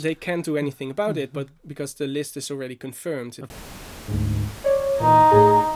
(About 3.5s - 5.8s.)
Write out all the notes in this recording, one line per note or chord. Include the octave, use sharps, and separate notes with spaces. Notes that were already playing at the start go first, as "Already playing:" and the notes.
D2 G#2
C#5 D5
A#2 E3 D#4
A2 G#4 A#5